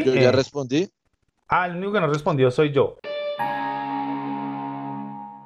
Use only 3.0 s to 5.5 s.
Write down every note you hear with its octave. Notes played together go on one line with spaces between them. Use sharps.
D5
C#2 C#4 G#5 A#5